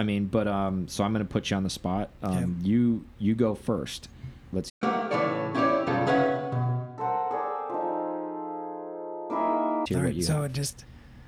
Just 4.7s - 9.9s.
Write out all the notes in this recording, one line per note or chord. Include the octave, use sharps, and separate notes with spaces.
A3 A#3 G4 F#5
A2 C#3 E3 A4 C#5 D5
C#4 E4 G4 A4 C#5 D5
B1 F#2 C#3 G3 F4 A4
C#3 C#4 B4 E5 F#5
B2
A4 A#4 C5 F#5
G#4 A4 D5 G5
F3 D#4
A#3 D#4 E4 G#4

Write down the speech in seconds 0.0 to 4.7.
mean, but um, so I'm going to put you on the spot. Um, Okay. You you go first. Let's